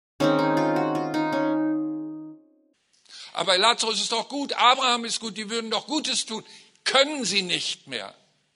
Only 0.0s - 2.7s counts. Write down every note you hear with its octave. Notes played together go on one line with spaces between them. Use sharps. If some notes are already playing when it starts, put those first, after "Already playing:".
D#3 G#3 C4 C#4
D#4
F4
F#4
F4
D#4
C#4